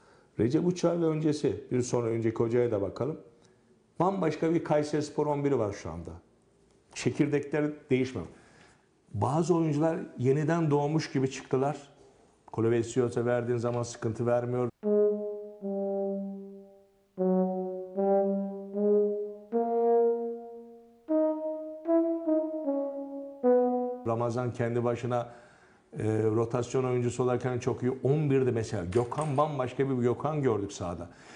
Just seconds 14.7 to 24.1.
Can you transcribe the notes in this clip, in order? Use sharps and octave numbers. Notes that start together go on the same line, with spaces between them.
G#3
G3
F#3
G3
G#3
A#3
D#4
E4
D#4
C#4
B3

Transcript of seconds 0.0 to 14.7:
Recep Uçar ve öncesi bir sonra önceki hocaya da bakalım. Bambaşka bir Kayseri Spor 11'i var şu anda. Çekirdekler değişmem. Bazı oyuncular yeniden doğmuş gibi çıktılar. Kolovesios'a verdiğin zaman sıkıntı vermiyor.